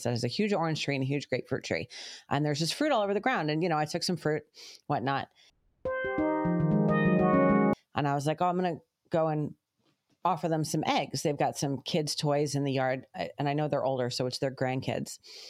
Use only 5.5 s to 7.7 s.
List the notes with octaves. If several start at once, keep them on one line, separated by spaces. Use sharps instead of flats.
C5
G4
D#4
F3
D#3
G#3
D#5
F#3
F#4
C#4
G#3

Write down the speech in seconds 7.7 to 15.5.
And I was like, oh, I'm going to go and offer them some eggs. They've got some kids' toys in the yard. And I know they're older, so it's their grandkids.